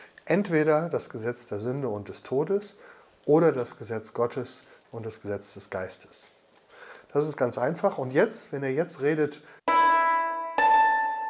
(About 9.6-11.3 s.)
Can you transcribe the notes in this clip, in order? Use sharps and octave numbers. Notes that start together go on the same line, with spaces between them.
E4
A5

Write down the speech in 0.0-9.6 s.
Entweder das Gesetz der Sünde und des Todes oder das Gesetz Gottes und das Gesetz des Geistes. Das ist ganz einfach. Und jetzt, wenn er jetzt redet,